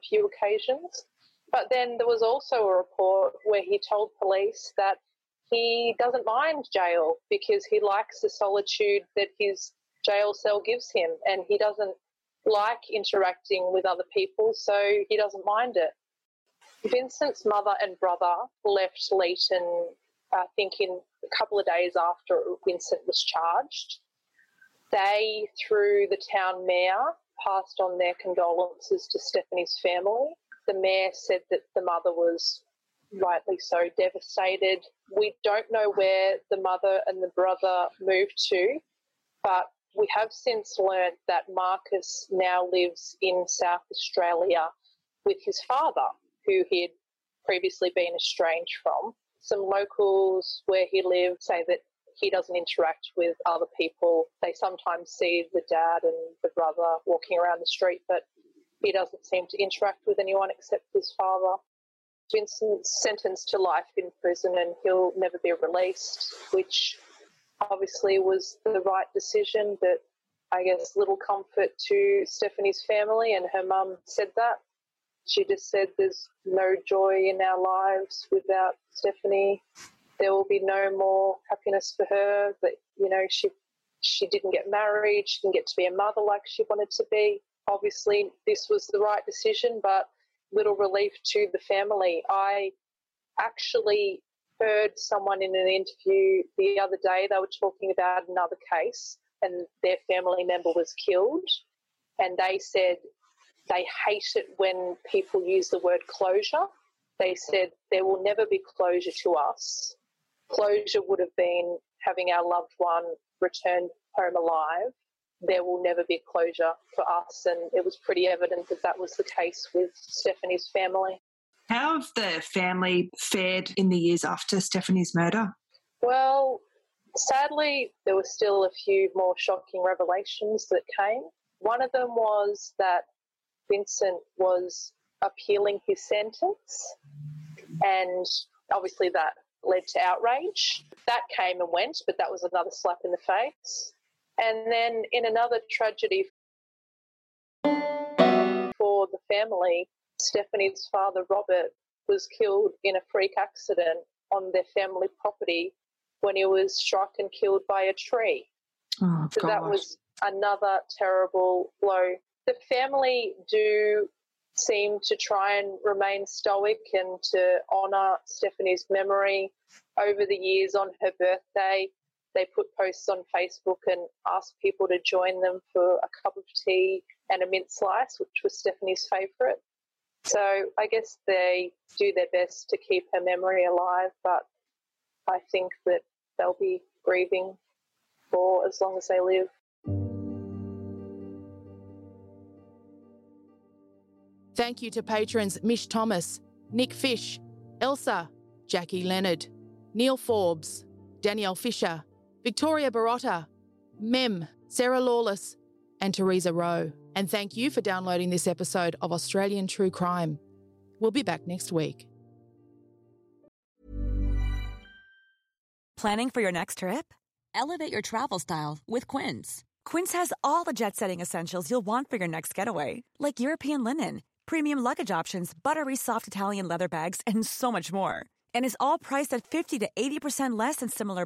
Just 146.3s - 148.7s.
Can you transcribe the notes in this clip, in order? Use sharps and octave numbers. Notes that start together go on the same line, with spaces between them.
D4
G3 B3 F#4 E5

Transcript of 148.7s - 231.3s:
for the family, Stephanie's father, Robert, was killed in a freak accident on their family property when he was struck and killed by a tree. Oh, so that was another terrible blow. The family do seem to try and remain stoic and to honour Stephanie's memory. Over the years, on her birthday, they put posts on Facebook and asked people to join them for a cup of tea and a mint slice, which was Stephanie's favourite. So I guess they do their best to keep her memory alive, but I think that they'll be grieving for as long as they live. Thank you to patrons Mish Thomas, Nick Fish, Elsa, Jackie Leonard, Neil Forbes, Danielle Fisher, Victoria Barotta, Mem, Sarah Lawless, and Teresa Rowe. And thank you for downloading this episode of Australian True Crime. We'll be back next week. Planning for your next trip? Elevate your travel style with Quince. Quince has all the jet setting essentials you'll want for your next getaway, like European linen, premium luggage options, buttery soft Italian leather bags, and so much more. And is all priced at 50 to 80% less than similar